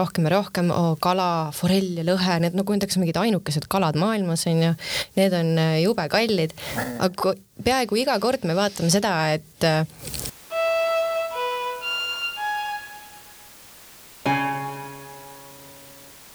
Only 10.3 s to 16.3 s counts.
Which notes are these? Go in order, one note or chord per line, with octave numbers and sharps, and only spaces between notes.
E5
B4
F6
G#5
C#3 G#5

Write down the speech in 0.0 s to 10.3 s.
rohkem ja rohkem oh,, kala, forell ja lõhe, need nagu nendeks mingid ainukesed kalad maailmas on ju. Need on äh, jube kallid, aga peaaegu iga kord me vaatame seda, et äh,